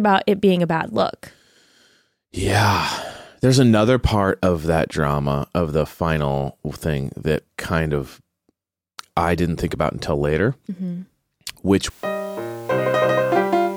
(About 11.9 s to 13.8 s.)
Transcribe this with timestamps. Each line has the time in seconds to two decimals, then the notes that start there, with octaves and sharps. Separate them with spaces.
12.03 G3 D#5
12.37 A#2
12.69 C2 C5
12.78 D#5
12.86 C5
12.94 D#5
13.02 C2 C5
13.09 D#5
13.17 C5
13.32 F4
13.36 G3 G4
13.52 F4